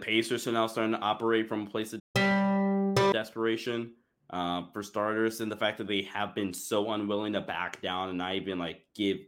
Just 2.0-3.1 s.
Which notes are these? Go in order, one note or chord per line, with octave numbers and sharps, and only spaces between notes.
G3
G3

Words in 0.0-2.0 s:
Pacers are now starting to operate from a place of